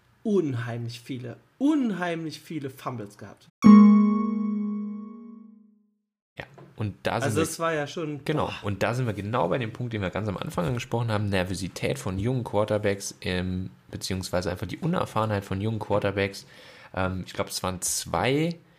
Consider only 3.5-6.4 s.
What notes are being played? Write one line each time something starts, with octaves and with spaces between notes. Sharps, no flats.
G#3 A#3 C#6